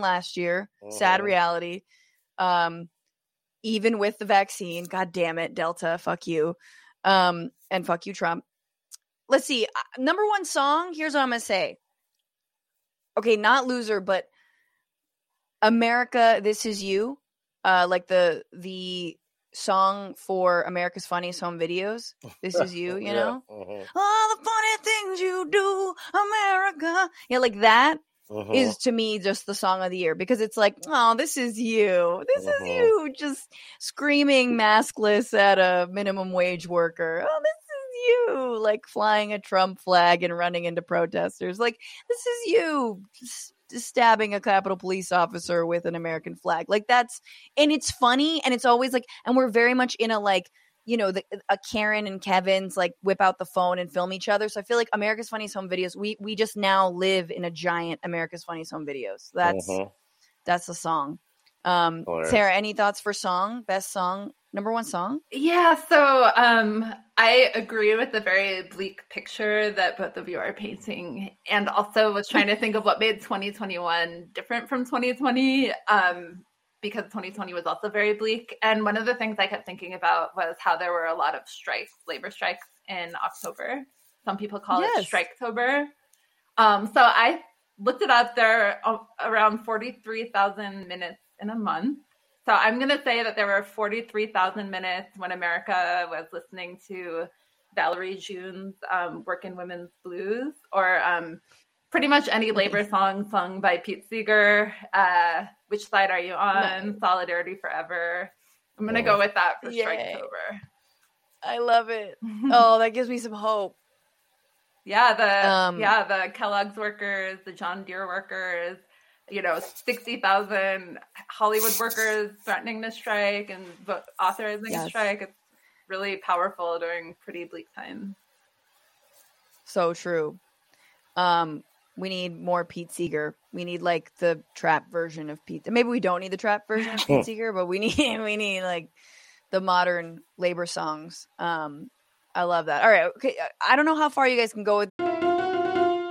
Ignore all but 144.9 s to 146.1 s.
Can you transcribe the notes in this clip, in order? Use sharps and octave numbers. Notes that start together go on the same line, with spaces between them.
F4
E4
F4
F#4
F4
F#4
F4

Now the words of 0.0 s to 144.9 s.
last year. Sad Mhm. reality. Um, even with the vaccine. God damn it, Delta. Fuck you. Um, and fuck you, Trump. Let's see. Uh, Number one song. Here's what I'm gonna say. Okay, not loser, but America. This is you. Uh, like the the song for America's Funniest Home Videos. This is you. You Yeah, know mhm, all the funny things you do, America. Yeah, like that mhm. is to me just the song of the year because it's like, oh, this is you. This is Mhm. you just screaming maskless at a minimum wage worker. Oh, this is you. Like flying a Trump flag and running into protesters. Like, this is you. Just stabbing a Capitol police officer with an American flag. Like that's and it's funny and it's always like and we're very much in a like you know, the, a Karen and Kevin's like whip out the phone and film each other. So I feel like America's Funniest Home Videos. We we just now live in a giant America's Funniest Home Videos. That's Mhm. that's the song. Um, Hilarious. Sarah, any thoughts for song? Best song, number one song? Yeah, so um, I agree with the very bleak picture that both of you are painting, and also was trying to think of what made 2021 different from 2020, um, because 2020 was also very bleak. And one of the things I kept thinking about was how there were a lot of strikes, labor strikes in October. Some people call Yes. it Striketober. Um, so I looked it up. There are around 43,000 minutes in a month. So I'm going to say that there were 43,000 minutes when America was listening to Valerie June's um, Working Women's Blues or um, pretty much any labor song sung by Pete Seeger. Uh, Which Side Are You On? Solidarity Forever. I'm going to go with that for Yay. Striketober. I love it. oh, that gives me some hope. Yeah, the Um, yeah the Kellogg's workers, the John Deere workers, you know, sixty thousand Hollywood workers threatening to strike and vo- authorizing Yes. a strike. It's really powerful during pretty bleak times. So true. Um, we need more Pete Seeger. We need like the trap version of Pete. Maybe we don't need the trap version of Pete Seeger, but we need we need like the modern labor songs. Um, I love that. All right, okay. I don't know how far you guys can go with